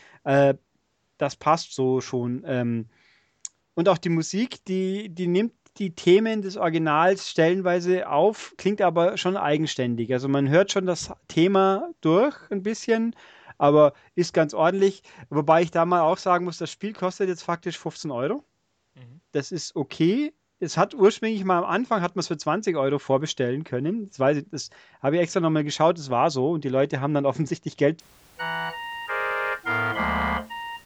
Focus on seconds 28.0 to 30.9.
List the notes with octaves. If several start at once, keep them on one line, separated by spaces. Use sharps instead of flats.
E3 F#5 A#5 F#6
A#5
G#4 A#4 C5 D5 D#5
A2 B3 A#4 F5 C6
D2 F3 G#3 A#3 B5 C6
A#5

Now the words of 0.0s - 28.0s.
Äh, das passt so schon. Ähm, und auch die Musik, die, die nimmt die Themen des Originals stellenweise auf, klingt aber schon eigenständig. Also man hört schon das Thema durch ein bisschen aber ist ganz ordentlich. Wobei ich da mal auch sagen muss, das Spiel kostet jetzt faktisch 15 Euro. Mhm. Das ist okay. Es hat ursprünglich mal am Anfang hat man es für 20 Euro vorbestellen können. Das, weiß ich, das habe ich extra nochmal geschaut, es war so und die Leute haben dann offensichtlich Geld